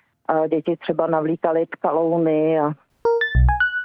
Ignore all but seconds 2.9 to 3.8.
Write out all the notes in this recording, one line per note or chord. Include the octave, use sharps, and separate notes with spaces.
A#4
A6
B1
G#5
F#6